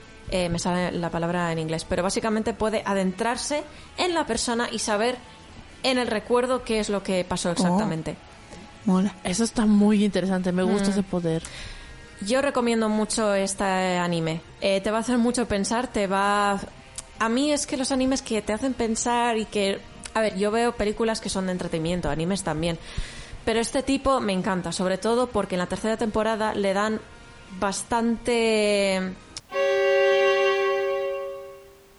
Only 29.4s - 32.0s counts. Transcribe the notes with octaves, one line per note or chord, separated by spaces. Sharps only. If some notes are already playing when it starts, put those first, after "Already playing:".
G4 C#5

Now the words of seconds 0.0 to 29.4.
eh, me sale la palabra en inglés, pero básicamente puede adentrarse en la persona y saber en el recuerdo qué es lo que pasó exactamente. Mola. Eso está muy interesante, me gusta ese poder. Yo recomiendo mucho este anime. Eh, te va a hacer mucho pensar, te va... A mí es que los animes que te hacen pensar y que... A ver, yo veo películas que son de entretenimiento, animes también. Pero este tipo me encanta, sobre todo porque en la tercera temporada le dan bastante...